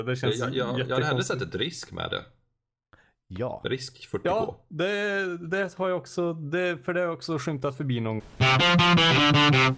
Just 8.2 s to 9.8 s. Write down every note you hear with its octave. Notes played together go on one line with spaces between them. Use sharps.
C3
F3
F3
E3
C3
D3
D3
C3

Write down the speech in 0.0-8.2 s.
Det känns Jag, jag, jag hade hellre sett ett risk med det. Ja, Risk 40k. Ja, det, det har jag också, det, för det har jag också skymtat förbi någon